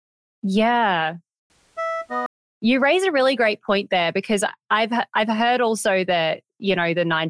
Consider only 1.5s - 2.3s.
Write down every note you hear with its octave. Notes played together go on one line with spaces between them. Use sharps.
E5
B3 D#5